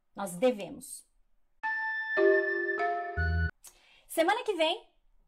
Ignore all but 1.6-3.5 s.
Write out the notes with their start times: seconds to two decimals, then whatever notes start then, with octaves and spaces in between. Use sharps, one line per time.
1.63 A5 A6
2.17 F4 G4 D#5
2.78 G#4 F5
3.17 E2 F#6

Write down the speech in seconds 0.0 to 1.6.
Nós devemos.